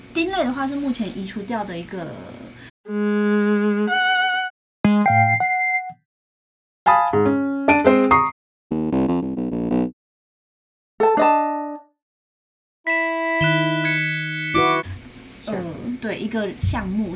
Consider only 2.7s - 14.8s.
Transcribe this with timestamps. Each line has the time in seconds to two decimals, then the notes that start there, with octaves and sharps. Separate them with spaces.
2.90 G#3
3.90 F#5
4.84 G#3
5.06 A2 F5 G5 C7
5.40 F#5
6.86 F5 G#5 A5 B5 D#6
7.13 G#2
7.26 C#4
7.68 D4 A5 D7 D#7
7.84 G#3 C4 C5
8.11 A#5 C#6 D#6 C7
8.71 D#2
8.92 C2
9.08 F2
9.22 C2
9.37 B1
9.51 A#1
9.70 B1
11.00 A4 A5
11.17 D4 D#5 A5
12.87 E4 B6 E7
13.41 D#3 F#6 E7 G7
13.84 F#6 G#6 C#7
14.54 E4 F#4 B4 D6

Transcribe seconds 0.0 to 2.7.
丁类的话是目前移除掉的一个，